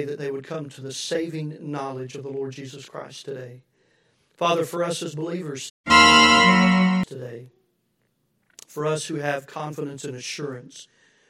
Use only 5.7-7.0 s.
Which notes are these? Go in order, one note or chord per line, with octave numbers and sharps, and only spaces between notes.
D#2 F5 B5 C6 E6 F6
F#3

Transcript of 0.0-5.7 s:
that they would come to the saving knowledge of the Lord Jesus Christ today. Father, for us as believers